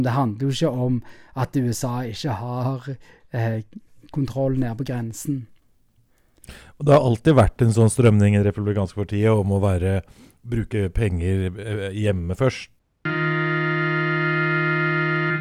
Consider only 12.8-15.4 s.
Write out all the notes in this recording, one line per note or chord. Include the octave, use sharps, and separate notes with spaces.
D#3 F4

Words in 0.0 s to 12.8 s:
Det handler jo ikke om at USA ikke har eh, kontroll nede på grensen. Og Det har alltid vært en sånn strømning i det republikanske partiet om å være bruke penger eh, hjemme først.